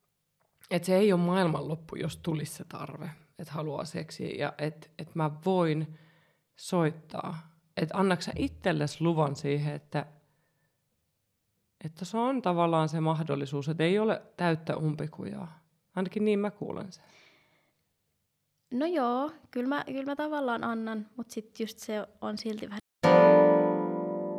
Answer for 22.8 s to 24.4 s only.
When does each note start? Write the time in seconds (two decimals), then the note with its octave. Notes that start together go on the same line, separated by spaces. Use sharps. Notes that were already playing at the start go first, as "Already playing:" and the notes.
23.03 F3 G3 A3 B3 D4 A#4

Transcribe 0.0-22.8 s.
että se ei ole maailmanloppu, jos tulisi se tarve että haluaa seksiä ja että et mä voin soittaa. Että annaksa itsellesi luvan siihen, että, että se on tavallaan se mahdollisuus, että ei ole täyttä umpikujaa. Ainakin niin mä kuulen sen. No joo, kyllä mä, kyllä mä tavallaan annan, mutta sitten just se on silti vähän